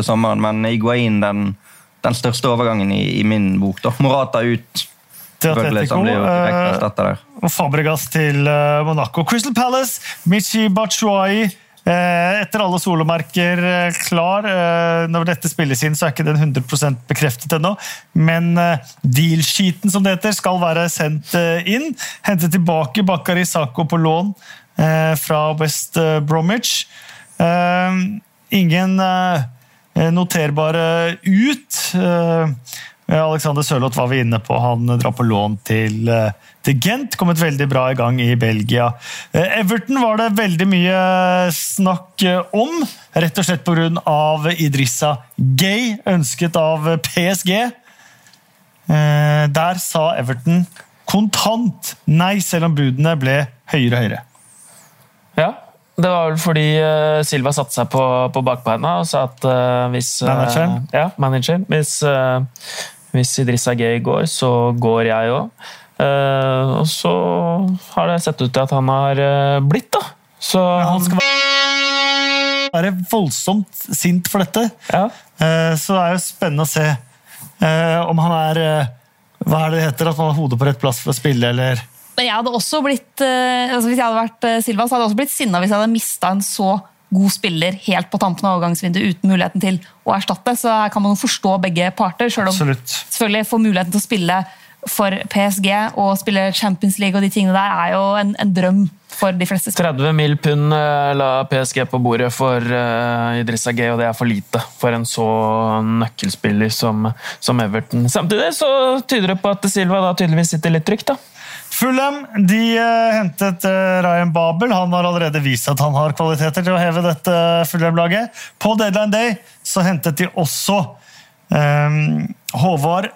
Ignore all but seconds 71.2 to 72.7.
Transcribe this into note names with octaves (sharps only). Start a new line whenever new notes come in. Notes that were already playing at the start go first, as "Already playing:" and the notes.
Already playing: C#4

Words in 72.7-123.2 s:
være voldsomt sint for dette. ja. Eh, Så det er jo spennende å se eh, om han er eh, Hva er det det heter? At han har hodet på rett plass for å spille, eller Men jeg hadde også blitt, eh, altså Hvis jeg hadde vært eh, Silva, så hadde jeg også blitt sinna hvis jeg hadde mista en så god spiller helt på tampen av overgangsvinduet uten muligheten til å erstatte. Så her kan man jo forstå begge parter. Selv om Absolutt. selvfølgelig får muligheten til å spille for PSG og spille Champions League og de tingene der er jo en, en drøm for de fleste. spillere. 30 mill. pund eh, la PSG på bordet for uh, Idrissa Gay, og det er for lite for en så nøkkelspiller som, som Everton. Samtidig så tyder det på at Silva da tydeligvis sitter litt trygt. da. Fulham de eh, hentet Ryan Babel. Han har allerede vist at han har kvaliteter til å heve dette Fulham-laget. På deadline day så hentet de også Håvard